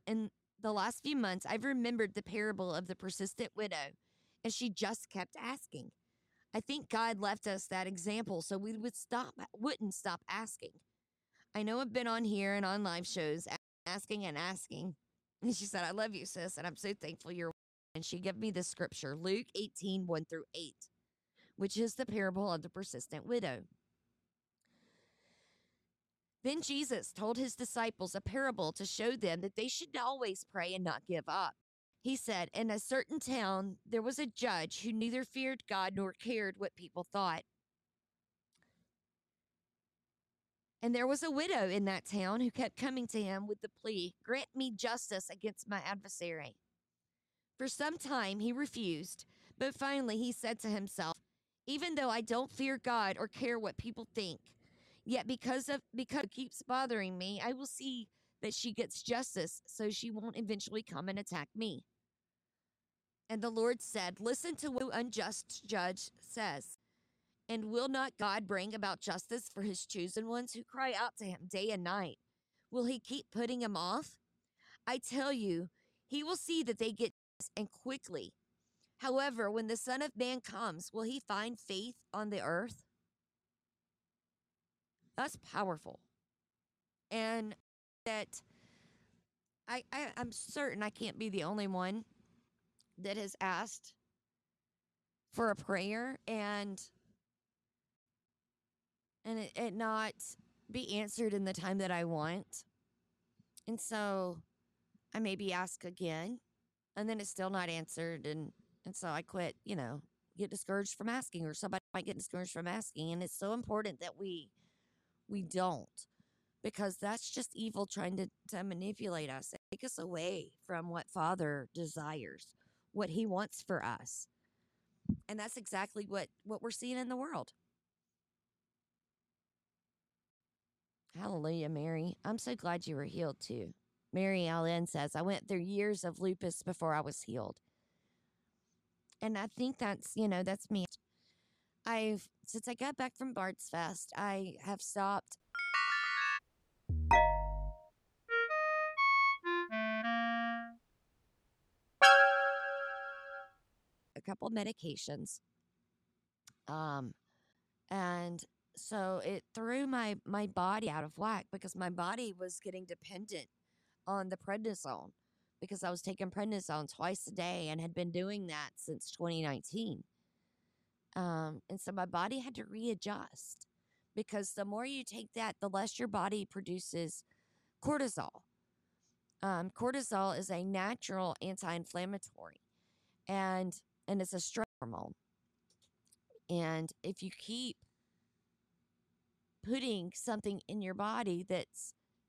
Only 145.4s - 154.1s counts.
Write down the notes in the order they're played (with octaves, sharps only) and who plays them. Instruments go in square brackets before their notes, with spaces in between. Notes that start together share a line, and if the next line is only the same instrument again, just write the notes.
[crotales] F6 C#7
C#6 D6 F#6 A#6 B6 F7
D6 F6 A6
D#6 B6
G#6 E7
[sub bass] D#2
[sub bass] G1 [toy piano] D#5 F5 A#5
[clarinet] A#4
D#5
C#6
F4
A3
A#3
[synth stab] C#5 G5 E6 F6 G6 G#6